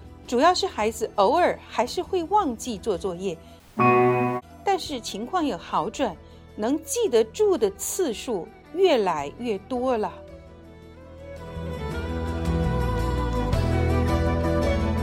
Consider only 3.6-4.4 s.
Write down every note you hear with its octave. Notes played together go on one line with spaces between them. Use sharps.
B2 F#4 C#6 D#7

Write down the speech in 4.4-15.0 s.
但是情况有好转，能记得住的次数越来越多了。